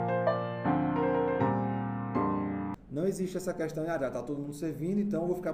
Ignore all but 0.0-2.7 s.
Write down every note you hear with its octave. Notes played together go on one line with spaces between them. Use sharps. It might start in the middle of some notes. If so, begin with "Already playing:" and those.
Already playing: A#2 F3 A#3
C5
D5
D2 D3 F3 C4
A#4
C5
A#4
C5
A#2 G3 C4 A#5
F2 D3 G3 A#3 C6